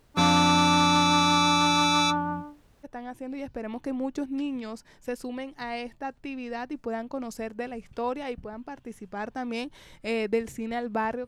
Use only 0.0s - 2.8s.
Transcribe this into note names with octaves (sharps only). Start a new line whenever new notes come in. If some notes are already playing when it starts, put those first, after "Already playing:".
F2 D4 D6 E6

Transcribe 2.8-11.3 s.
están haciendo y esperemos que muchos niños se sumen a esta actividad y puedan conocer de la historia y puedan participar también eh, del cine al barrio,